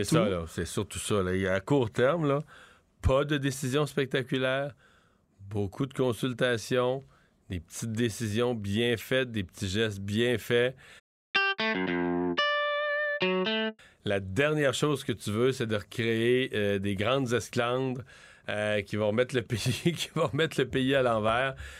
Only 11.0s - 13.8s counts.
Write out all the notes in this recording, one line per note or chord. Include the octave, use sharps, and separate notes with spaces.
G4
A3
F#2
F2
D5
F#3
A3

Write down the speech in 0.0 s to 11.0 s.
C'est ça, là. C'est surtout ça. Là. Il y a à court terme, là, pas de décision spectaculaire, beaucoup de consultations, des petites décisions bien faites, des petits gestes bien faits.